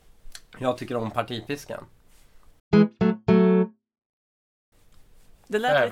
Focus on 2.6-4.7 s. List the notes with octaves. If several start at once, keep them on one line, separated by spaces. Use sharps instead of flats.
E3 G#3
F#3 A3
F#3 A3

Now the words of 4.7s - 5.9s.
Det lät Även...